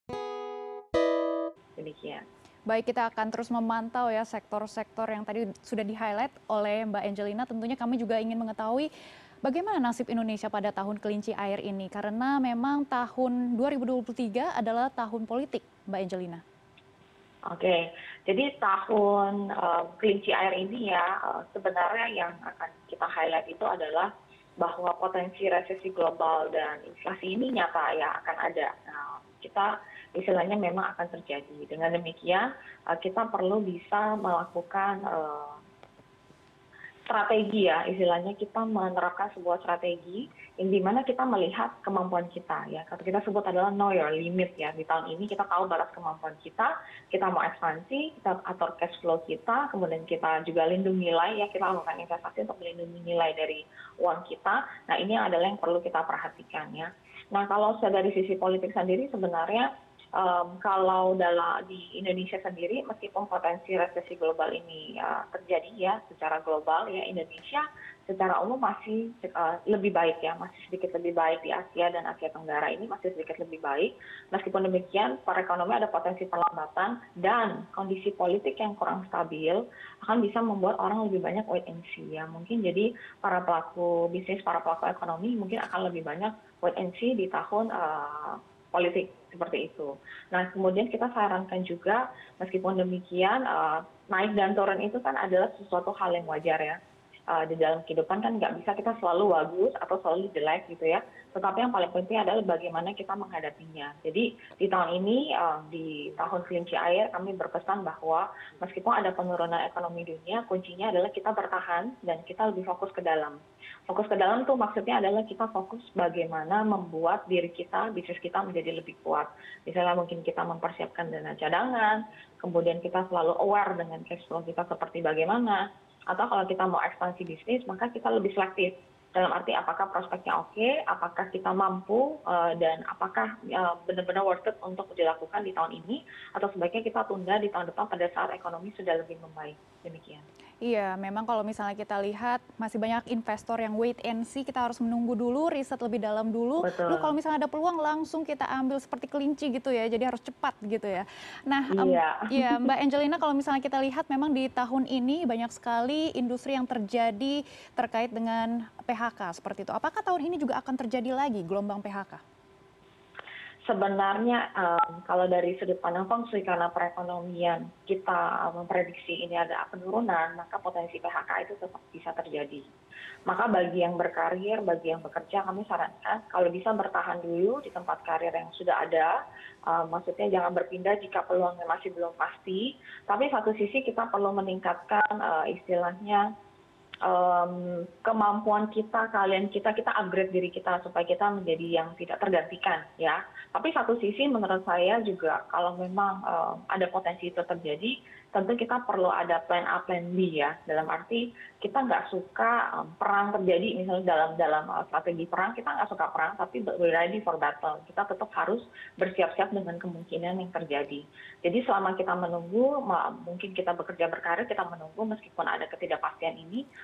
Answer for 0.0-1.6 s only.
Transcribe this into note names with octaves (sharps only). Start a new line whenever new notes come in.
B3 G#4
E4 B4 D5 D#5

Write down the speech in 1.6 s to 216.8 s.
Demikian. Baik, kita akan terus memantau ya sektor-sektor yang tadi sudah di-highlight oleh Mbak Angelina. Tentunya kami juga ingin mengetahui Bagaimana nasib Indonesia pada tahun kelinci air ini? Karena memang tahun 2023 adalah tahun politik, Mbak Angelina. Oke, jadi tahun uh, kelinci air ini ya uh, sebenarnya yang akan kita highlight itu adalah bahwa potensi resesi global dan inflasi ini nyata ya akan ada. Nah, kita istilahnya memang akan terjadi. Dengan demikian, uh, kita perlu bisa melakukan uh, strategi ya. Istilahnya kita menerapkan sebuah strategi yang di mana kita melihat kemampuan kita ya. Kalau kita sebut adalah know your limit ya. Di tahun ini kita tahu batas kemampuan kita kita mau ekspansi kita atur cash flow kita kemudian kita juga lindungi nilai ya. Kita lakukan investasi untuk melindungi nilai dari uang kita. Nah ini adalah yang perlu kita perhatikan ya. Nah kalau dari sisi politik sendiri sebenarnya kalau dalam di Indonesia sendiri meskipun potensi resesi global ini uh, terjadi ya secara global ya Indonesia secara umum masih uh, lebih baik ya masih sedikit lebih baik di Asia dan Asia Tenggara ini masih sedikit lebih baik. Meskipun demikian perekonomian ada potensi perlambatan dan kondisi politik yang kurang stabil akan bisa membuat orang lebih banyak wait and see ya. Mungkin jadi para pelaku bisnis para pelaku ekonomi mungkin akan lebih banyak wait and see di tahun uh, politik seperti itu. Nah, kemudian kita sarankan juga meskipun demikian uh, naik dan turun itu kan adalah sesuatu hal yang wajar ya uh, di dalam kehidupan kan nggak bisa kita selalu bagus atau selalu jelek gitu ya. Tetapi yang paling penting adalah bagaimana kita menghadapinya. Jadi di tahun ini uh, di tahun kelinci air kami berpesan bahwa meskipun ada penurunan ekonomi dunia, kuncinya adalah kita bertahan dan kita lebih fokus ke dalam. Fokus ke dalam tuh maksudnya adalah kita fokus bagaimana membuat diri kita, bisnis kita menjadi lebih kuat. Misalnya mungkin kita mempersiapkan dana cadangan, kemudian kita selalu aware dengan cash flow kita seperti bagaimana, atau kalau kita mau ekspansi bisnis maka kita lebih selektif dalam arti apakah prospeknya oke, apakah kita mampu uh, dan apakah uh, benar-benar worth it untuk dilakukan di tahun ini atau sebaiknya kita tunda di tahun depan pada saat ekonomi sudah lebih membaik. Demikian. Iya, memang kalau misalnya kita lihat masih banyak investor yang wait and see, kita harus menunggu dulu, riset lebih dalam dulu. Betul. Lalu kalau misalnya ada peluang langsung kita ambil seperti kelinci gitu ya, jadi harus cepat gitu ya. Nah, iya. Um, ya Mbak Angelina kalau misalnya kita lihat memang di tahun ini banyak sekali industri yang terjadi terkait dengan PHK seperti itu. Apakah tahun ini juga akan terjadi lagi gelombang PHK? Sebenarnya um, kalau dari sudut pandang feng shui karena perekonomian kita memprediksi ini ada penurunan, maka potensi PHK itu tetap bisa terjadi. Maka bagi yang berkarir, bagi yang bekerja, kami sarankan kalau bisa bertahan dulu di tempat karir yang sudah ada. Uh, maksudnya jangan berpindah jika peluangnya masih belum pasti. Tapi satu sisi kita perlu meningkatkan uh, istilahnya um, kemampuan kita, kalian kita, kita upgrade diri kita supaya kita menjadi yang tidak tergantikan ya. Tapi satu sisi menurut saya juga kalau memang ada potensi itu terjadi, tentu kita perlu ada plan A, plan B ya. Dalam arti kita nggak suka um, perang terjadi misalnya dalam dalam uh, strategi perang kita nggak suka perang, tapi ready for battle. Kita tetap harus bersiap-siap dengan kemungkinan yang terjadi. Jadi selama kita menunggu, mungkin kita bekerja berkarir, kita menunggu meskipun ada ketidakpastian ini,